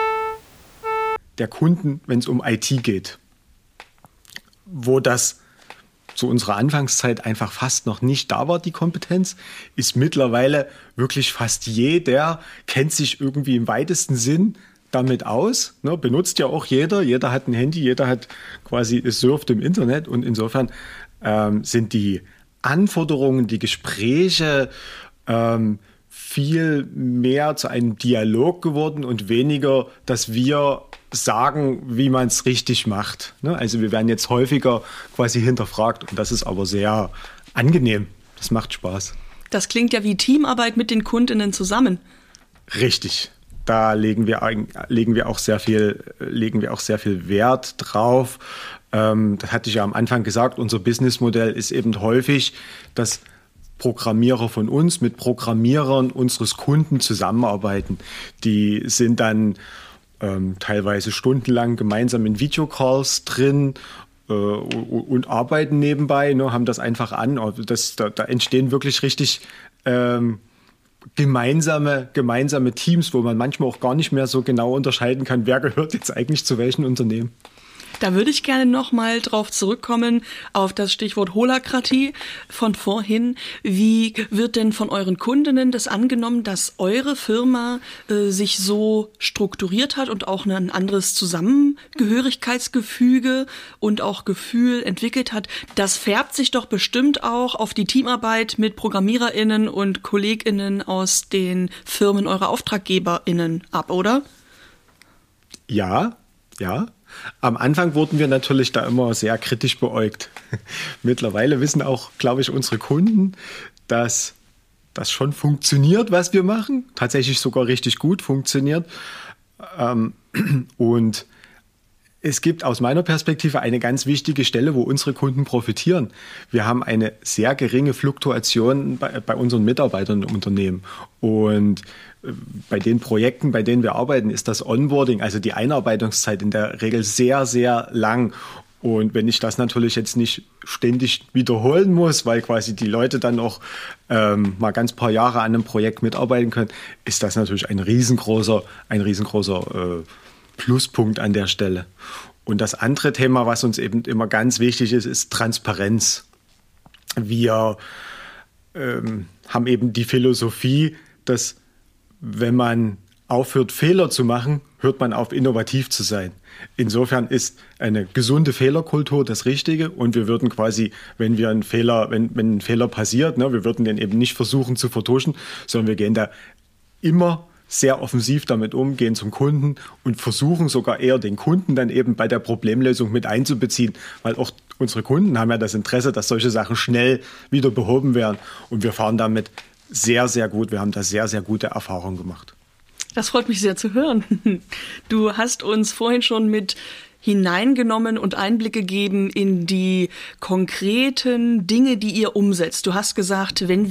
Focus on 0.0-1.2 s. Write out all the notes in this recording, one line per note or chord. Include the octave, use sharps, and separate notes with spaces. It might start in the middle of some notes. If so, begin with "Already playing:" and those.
Already playing: A4
A4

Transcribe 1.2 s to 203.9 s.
der Kunden, wenn es um IT geht. Wo das zu unserer Anfangszeit einfach fast noch nicht da war, die Kompetenz, ist mittlerweile wirklich fast jeder, kennt sich irgendwie im weitesten Sinn damit aus. Ne, benutzt ja auch jeder. Jeder hat ein Handy, jeder hat quasi, es surft im Internet und insofern ähm, sind die Anforderungen, die Gespräche ähm, viel mehr zu einem Dialog geworden und weniger, dass wir sagen, wie man es richtig macht. Ne? Also wir werden jetzt häufiger quasi hinterfragt und das ist aber sehr angenehm. Das macht Spaß. Das klingt ja wie Teamarbeit mit den Kundinnen zusammen. Richtig. Da legen wir, legen wir auch sehr viel, legen wir auch sehr viel Wert drauf. Ähm, das hatte ich ja am Anfang gesagt. Unser Businessmodell ist eben häufig, dass Programmierer von uns mit Programmierern unseres Kunden zusammenarbeiten. Die sind dann ähm, teilweise stundenlang gemeinsam in Videocalls drin äh, und arbeiten nebenbei, ne, haben das einfach an. Also das, da, da entstehen wirklich richtig ähm, gemeinsame, gemeinsame Teams, wo man manchmal auch gar nicht mehr so genau unterscheiden kann, wer gehört jetzt eigentlich zu welchen Unternehmen. Da würde ich gerne nochmal drauf zurückkommen, auf das Stichwort Holakratie von vorhin. Wie wird denn von euren Kundinnen das angenommen, dass eure Firma äh, sich so strukturiert hat und auch ein anderes Zusammengehörigkeitsgefüge und auch Gefühl entwickelt hat? Das färbt sich doch bestimmt auch auf die Teamarbeit mit ProgrammiererInnen und KollegInnen aus den Firmen eurer AuftraggeberInnen ab, oder? Ja, ja, am Anfang wurden wir natürlich da immer sehr kritisch beäugt. Mittlerweile wissen auch, glaube ich, unsere Kunden, dass das schon funktioniert, was wir machen. Tatsächlich sogar richtig gut funktioniert. Ähm, und es gibt aus meiner Perspektive eine ganz wichtige Stelle, wo unsere Kunden profitieren. Wir haben eine sehr geringe Fluktuation bei, bei unseren Mitarbeitern im Unternehmen. Und äh, bei den Projekten, bei denen wir arbeiten, ist das Onboarding, also die Einarbeitungszeit in der Regel sehr, sehr lang. Und wenn ich das natürlich jetzt nicht ständig wiederholen muss, weil quasi die Leute dann auch ähm, mal ganz paar Jahre an einem Projekt mitarbeiten können, ist das natürlich ein riesengroßer, ein riesengroßer äh, Pluspunkt an der Stelle. Und das andere Thema, was uns eben immer ganz wichtig ist, ist Transparenz. Wir ähm, haben eben die Philosophie, dass wenn man aufhört, Fehler zu machen, hört man auf, innovativ zu sein. Insofern ist eine gesunde Fehlerkultur das Richtige und wir würden quasi, wenn wir einen Fehler, wenn, wenn ein Fehler passiert, ne, wir würden den eben nicht versuchen zu vertuschen, sondern wir gehen da immer sehr offensiv damit um, gehen zum Kunden und versuchen sogar eher den Kunden dann eben bei der Problemlösung mit einzubeziehen, weil auch unsere Kunden haben ja das Interesse, dass solche Sachen schnell wieder behoben werden und wir fahren damit sehr, sehr gut. Wir haben da sehr, sehr gute Erfahrungen gemacht. Das freut mich sehr zu hören. Du hast uns vorhin schon mit hineingenommen und Einblicke geben in die konkreten Dinge, die ihr umsetzt. Du hast gesagt, wenn